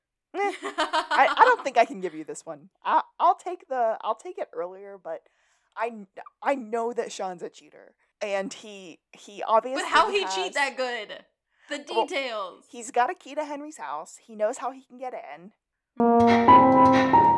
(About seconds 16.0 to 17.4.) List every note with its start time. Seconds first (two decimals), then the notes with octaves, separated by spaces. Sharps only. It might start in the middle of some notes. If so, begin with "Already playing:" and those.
Already playing: A#3
16.48 C4 B5
17.13 A#5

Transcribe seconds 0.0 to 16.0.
Eh, I, I don't think I can give you this one. I, I'll take the I'll take it earlier, but I I know that Shawn's a cheater, and he he obviously. But how he has- cheat that good? The Well, details. He's got a key to Henry's house. He knows how he can get in.